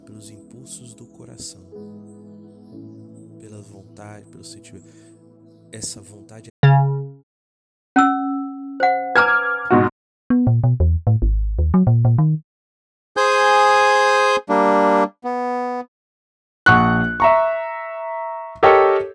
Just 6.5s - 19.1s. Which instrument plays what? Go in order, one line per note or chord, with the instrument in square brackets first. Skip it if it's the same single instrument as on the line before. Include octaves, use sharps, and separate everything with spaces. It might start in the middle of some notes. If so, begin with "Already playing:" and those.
[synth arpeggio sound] C#3
[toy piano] C#4 E6
C5 F#5
[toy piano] B4 G#5 A#5 [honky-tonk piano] D6 F6 G#6
[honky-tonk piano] G#2 B2 F#4
[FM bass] B3
A#2
B2
E2
A2
G#1
D#2
F#3
A#2
A#2
D#3
[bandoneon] G#4 C5 G#5 D#6 G6
G3 A#3 D4
B3
[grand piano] A#1 F#5 C#6 F#6
E5 A#5 C#6
G4 A4 A#4 C#5 D#5 G5